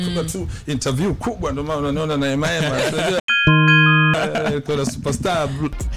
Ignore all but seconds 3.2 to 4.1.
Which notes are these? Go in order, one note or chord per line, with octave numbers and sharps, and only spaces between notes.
F6 G#6 D#7 G7
D#3 C6
F6 G#6 D#7 G7
D#6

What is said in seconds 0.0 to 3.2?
kama tu interview kubwa ndio maana unaniona na Emaema